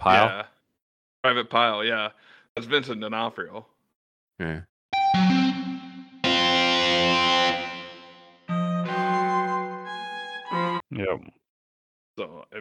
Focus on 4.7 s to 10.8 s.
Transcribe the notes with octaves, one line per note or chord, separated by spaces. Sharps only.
G5
F#3
C4
C4 F4
F3 D#5
F#3 B4 G5 C6
G#5
F3 B5